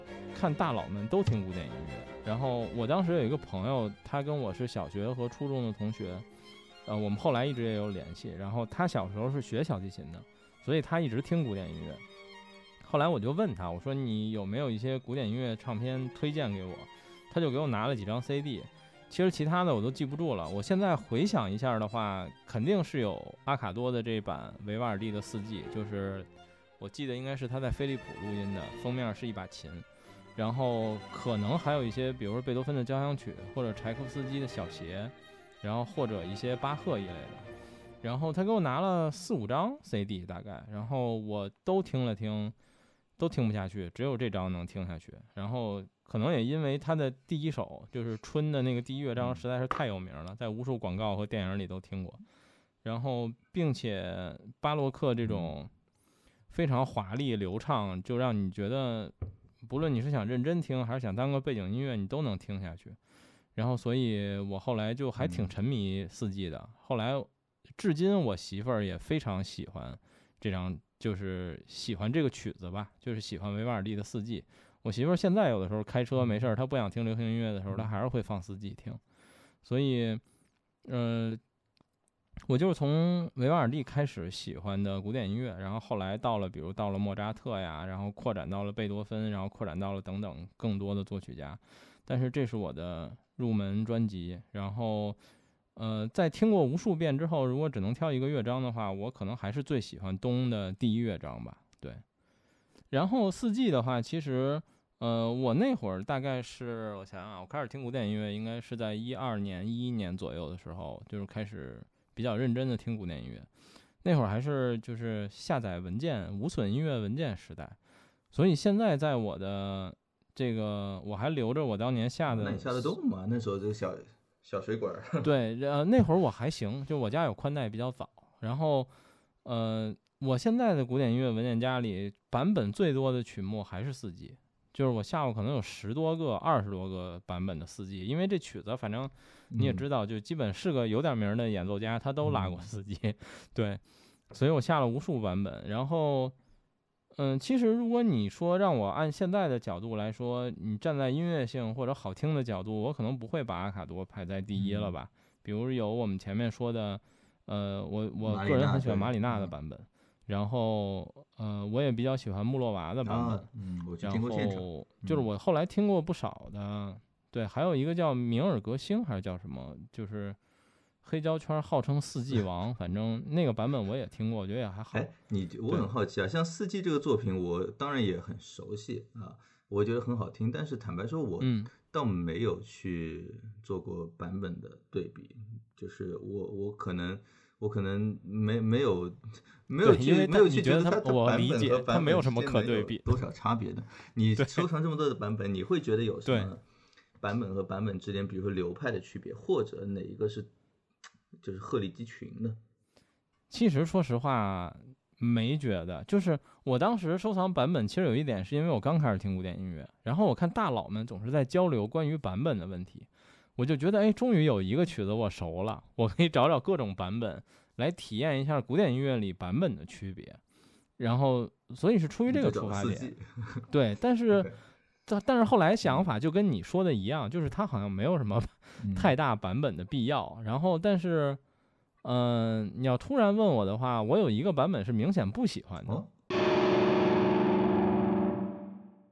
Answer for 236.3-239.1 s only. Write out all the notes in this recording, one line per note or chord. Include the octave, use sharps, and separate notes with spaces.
G3 A3 D4 D#4 F4 F#4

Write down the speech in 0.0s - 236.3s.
看大佬们都听古典音乐，然后我当时有一个朋友，他跟我是小学和初中的同学，呃，我们后来一直也有联系，然后他小时候是学小提琴的，所以他一直听古典音乐。后来我就问他，我说你有没有一些古典音乐唱片推荐给我？他就给我拿了几张 CD。其实其他的我都记不住了。我现在回想一下的话，肯定是有阿卡多的这版维瓦尔第的四季，就是我记得应该是他在飞利浦录音的，封面是一把琴。然后可能还有一些，比如说贝多芬的交响曲，或者柴可夫斯基的小协，然后或者一些巴赫一类的。然后他给我拿了四五张 CD 大概，然后我都听了听。都听不下去，只有这张能听下去。然后可能也因为他的第一首就是春的那个第一乐章实在是太有名了，在无数广告和电影里都听过。然后并且巴洛克这种非常华丽流畅，就让你觉得不论你是想认真听还是想当个背景音乐，你都能听下去。然后所以我后来就还挺沉迷四季的。后来至今我媳妇儿也非常喜欢这张。就是喜欢这个曲子吧，就是喜欢维瓦尔第的《四季》。我媳妇儿现在有的时候开车没事儿，她不想听流行音乐的时候，她还是会放《四季》听。所以，呃，我就是从维瓦尔第开始喜欢的古典音乐，然后后来到了，比如到了莫扎特呀，然后扩展到了贝多芬，然后扩展到了等等更多的作曲家。但是这是我的入门专辑，然后。呃，在听过无数遍之后，如果只能挑一个乐章的话，我可能还是最喜欢冬的第一乐章吧。对，然后四季的话，其实，呃，我那会儿大概是我想想啊，我开始听古典音乐应该是在一二年、一一年左右的时候，就是开始比较认真的听古典音乐。那会儿还是就是下载文件、无损音乐文件时代，所以现在在我的这个我还留着我当年下的。那你下得动吗？那时候这个小。小水管儿， 对，呃，那会儿我还行，就我家有宽带比较早。然后，呃，我现在的古典音乐文件夹里版本最多的曲目还是四季，就是我下午可能有十多个、二十多个版本的四季，因为这曲子反正你也知道，就基本是个有点名的演奏家，他都拉过四季，对，所以我下了无数版本，然后。嗯，其实如果你说让我按现在的角度来说，你站在音乐性或者好听的角度，我可能不会把阿卡多排在第一了吧？比如有我们前面说的，呃，我我个人很喜欢马里纳的版本，然后呃，我也比较喜欢穆洛娃的版本，嗯，然后就是我后来听过不少的，对，还有一个叫明尔格星还是叫什么，就是。黑胶圈号称四季王，反正那个版本我也听过，我觉得也还好。哎，你我很好奇啊，像四季这个作品，我当然也很熟悉啊，我觉得很好听。但是坦白说，我倒没有去做过版本的对比，就是我我可能我可能没没有没有去没有去觉得它我理解它没有什么可对比多少差别的。你收藏这么多的版本，你会觉得有什么版本和版本之间，比如说流派的区别，或者哪一个是？就是鹤立鸡群的。其实说实话，没觉得。就是我当时收藏版本，其实有一点是因为我刚开始听古典音乐，然后我看大佬们总是在交流关于版本的问题，我就觉得，哎，终于有一个曲子我熟了，我可以找找各种版本来体验一下古典音乐里版本的区别。然后，所以是出于这个出发点。对，但是。但但是后来想法就跟你说的一样，就是它好像没有什么太大版本的必要。然后，但是，嗯，你要突然问我的话，我有一个版本是明显不喜欢的，